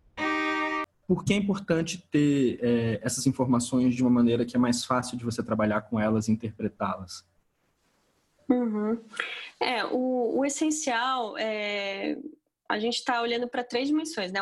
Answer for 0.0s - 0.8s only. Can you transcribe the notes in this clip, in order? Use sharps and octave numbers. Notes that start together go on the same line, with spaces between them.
D#4 G4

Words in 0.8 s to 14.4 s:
por que é importante ter é, essas informações de uma maneira que é mais fácil de você trabalhar com elas e interpretá-las. Uhum. É, o, o essencial é a gente está olhando para três dimensões, né?